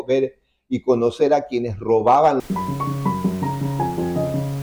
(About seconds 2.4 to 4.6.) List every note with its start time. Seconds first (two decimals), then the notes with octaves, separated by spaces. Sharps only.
2.50 F#2
2.56 B5
2.68 C#3
2.80 C#6
2.87 C#3
3.05 F#2 B5
3.24 F#2
3.42 C#3 A#5
3.61 C#3
3.79 F2 G#5
3.98 F2
4.15 C#3 D#5
4.34 C#3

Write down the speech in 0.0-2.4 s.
ver y conocer a quienes robaban